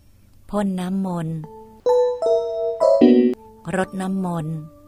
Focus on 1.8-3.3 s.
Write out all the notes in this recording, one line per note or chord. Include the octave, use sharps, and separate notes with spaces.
B4 A5
A#4 E5
C5 C#5 D#5 E5 B5
A#3 B3 D4 F#4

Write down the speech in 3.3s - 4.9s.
รดน้ำมนต์